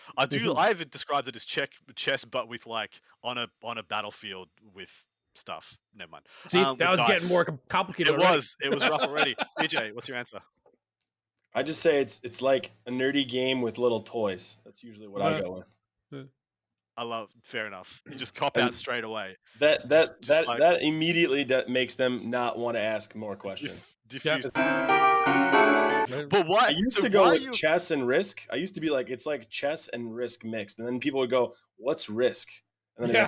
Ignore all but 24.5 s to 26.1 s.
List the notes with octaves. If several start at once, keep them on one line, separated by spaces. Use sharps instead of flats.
D#3 C4 C#4 E4
G4 A#4 G5
F#3 C#4 F4 F#4
A3 D4 E4 F#4 G#4 C#5
A4